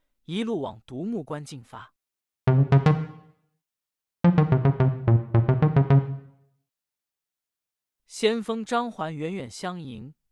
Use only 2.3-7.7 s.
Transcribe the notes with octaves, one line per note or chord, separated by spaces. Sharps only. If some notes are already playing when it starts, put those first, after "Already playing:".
C3
C#3
C#3
D#3
F3
D#3
C3
C#3
C3
A#2
A#2
C3
D#3
C#3
C#3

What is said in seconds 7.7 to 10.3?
先锋张环远远相迎，